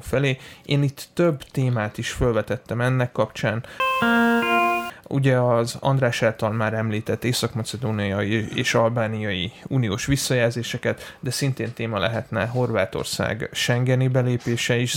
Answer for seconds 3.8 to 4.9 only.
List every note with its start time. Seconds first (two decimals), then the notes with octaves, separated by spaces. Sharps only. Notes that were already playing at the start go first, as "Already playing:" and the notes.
Already playing: C5
4.02 A#3
4.42 F4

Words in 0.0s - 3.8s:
felé. Én itt több témát is felvetettem ennek kapcsán.